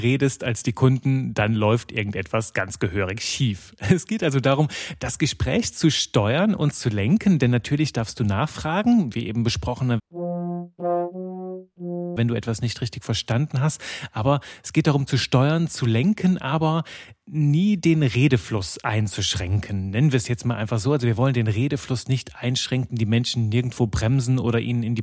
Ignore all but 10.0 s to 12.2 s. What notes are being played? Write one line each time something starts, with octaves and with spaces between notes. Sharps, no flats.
F3
F3
F#3
F3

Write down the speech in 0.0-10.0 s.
redest als die Kunden, dann läuft irgendetwas ganz gehörig schief. Es geht also darum, das Gespräch zu steuern und zu lenken, denn natürlich darfst du nachfragen, wie eben besprochen,